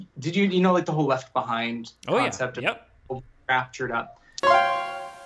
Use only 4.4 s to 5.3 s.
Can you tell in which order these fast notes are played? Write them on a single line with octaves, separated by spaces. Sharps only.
C#5 C6 F5 G5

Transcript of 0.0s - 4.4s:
did you you know like the whole Left Behind oh concept yeah, of raptured up.